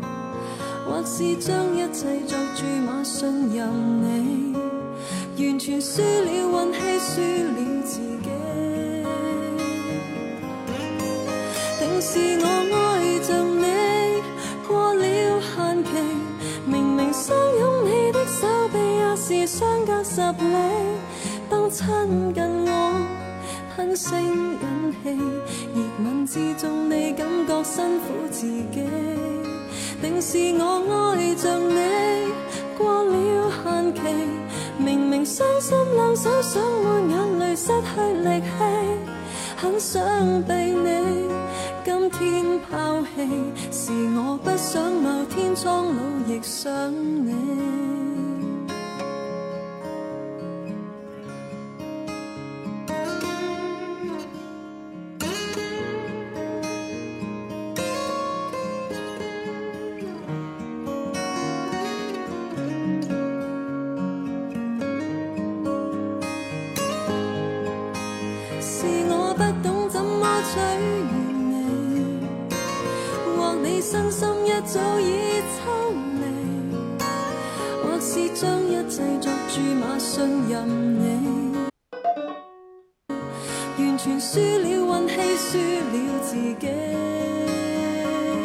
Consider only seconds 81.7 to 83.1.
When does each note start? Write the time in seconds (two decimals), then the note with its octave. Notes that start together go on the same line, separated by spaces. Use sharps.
81.93 B4
82.04 F5
82.16 D4
82.28 F#4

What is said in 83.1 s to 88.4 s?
完全输了运气，输了自己。